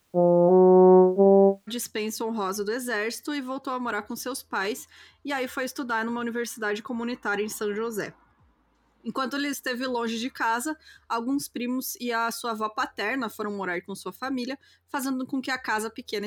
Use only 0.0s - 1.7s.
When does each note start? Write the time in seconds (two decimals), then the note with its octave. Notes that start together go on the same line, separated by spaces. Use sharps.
0.15 F3
0.49 F#3
1.18 G3